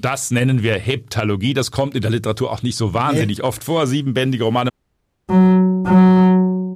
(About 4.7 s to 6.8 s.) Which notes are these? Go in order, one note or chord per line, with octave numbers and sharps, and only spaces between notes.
F#3
F#3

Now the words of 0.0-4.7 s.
Das nennen wir Heptalogie. Das kommt in der Literatur auch nicht so wahnsinnig nee. oft vor. Siebenbändige Romane.